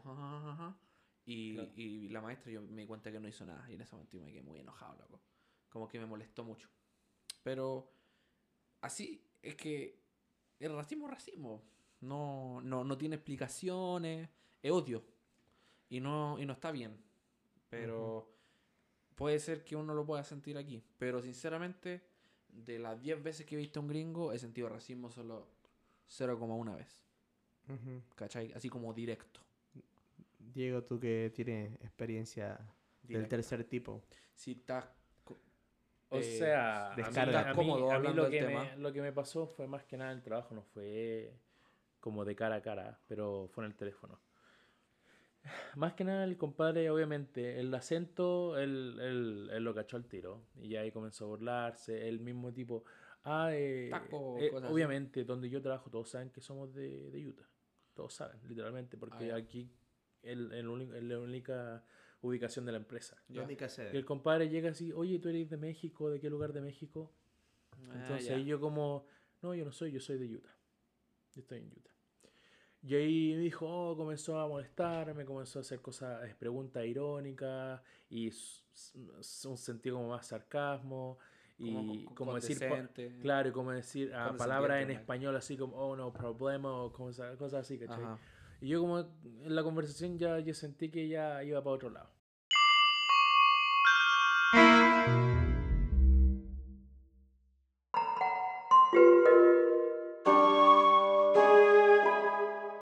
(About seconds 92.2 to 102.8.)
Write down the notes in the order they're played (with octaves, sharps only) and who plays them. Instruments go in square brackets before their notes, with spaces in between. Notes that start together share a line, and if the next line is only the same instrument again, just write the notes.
[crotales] D6 C7 F#7
C#6
F6 G6
[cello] A#3 E4
[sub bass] B2
E2
A#1
F#1
C2
[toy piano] A#5 B5
F#5 B5
C6
F4 G4 B4
F4 A#4 B4 D#5
[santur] G3 D4 G5 [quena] C#6
[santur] G#3 G#5 C#6 [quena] G#4
[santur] E5 B5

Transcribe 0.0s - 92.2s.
"Ja, ja, ja, ja". Y, Claro. y la maestra yo me di cuenta que no hizo nada y en ese momento me quedé muy enojado, loco. Como que me molestó mucho. Pero así es que el racismo es racismo. No, no, no tiene explicaciones, es odio. Y no, y no está bien. Pero puede ser que uno lo pueda sentir aquí. Pero sinceramente, de las 10 veces que he visto a un gringo, he sentido racismo solo 0,1 vez. Ujú. ¿Cachai? Así como directo. Diego, tú que tienes experiencia del tercer tipo. Si estás... O eh, sea, a mí, descarga. a mí- Cómodo a mí lo, que tema. me, lo que me pasó fue más que nada el trabajo, no fue como de cara a cara, pero fue en el teléfono. Más que nada el compadre, obviamente, el acento, él, él- él lo cachó al tiro y ahí comenzó a burlarse, el mismo tipo, ah, eh, Taco, eh, cosas así. obviamente, donde yo trabajo todos saben que somos de, de Utah, todos saben, literalmente, porque Ah, ya. aquí es la única ubicación de la empresa. Ya. La única Y sede. el compadre llega así, oye, ¿tú eres de México? ¿De qué lugar de México? Ah, Entonces ya. ahí yo como, no, yo no soy, yo soy de Utah. Yo estoy en Utah. Y ahí me dijo, oh, comenzó a molestarme, comenzó a hacer cosas, eh, preguntas irónicas y un sentido como más sarcasmo y Como decir, claro, y como decir ah, Condescendiente, palabras en ¿no? español así como, oh, no problema o cosas, cosas así, ¿cachai? Ajá. Y yo como en la conversación ya yo sentí que ya iba para otro lado.